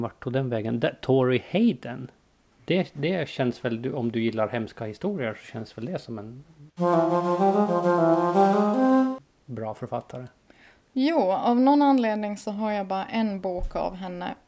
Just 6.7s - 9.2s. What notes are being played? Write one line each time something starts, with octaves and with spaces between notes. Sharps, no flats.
F3
E3
F3
F3
G3
G#3
F3
F3
E3
F3
G3
G#3
C4